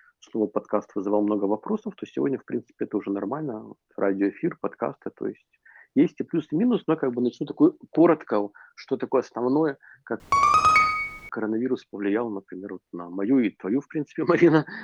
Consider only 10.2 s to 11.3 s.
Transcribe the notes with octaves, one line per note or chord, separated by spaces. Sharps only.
C#6
D6
D#6
D#6
C#7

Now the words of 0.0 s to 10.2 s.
слово подкаст вызывал много вопросов, то сегодня, в принципе, это уже нормально. Радиоэфир, подкасты, то есть есть и плюс, и минус, но как бы начну такой коротко, что такое основное, как